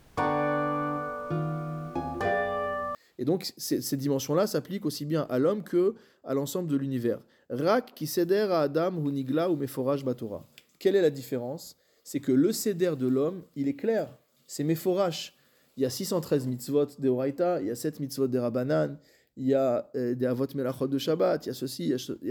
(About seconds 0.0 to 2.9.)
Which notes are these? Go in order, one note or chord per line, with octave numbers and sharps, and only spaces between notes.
D3 B3 D5 F#5 G5 A#5 C#6
D#3 F4
D#2 C4 F4 G#5
F#2 G#4 B4 D5 F5 G5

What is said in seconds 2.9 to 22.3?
Et donc, ces, dimensions-là s'appliquent aussi bien à l'homme que à l'ensemble de l'univers. Rak qui céder à Adam ou Nigla ou Meforaj Batora. Quelle est la différence? C'est que le céder de l'homme, il est clair. C'est Meforach. Il y a 613 mitzvot de Horaïta, il y a 7 mitzvot de Rabbanan, il y a euh, des Avot Melachot de Shabbat, il y a ceci, il y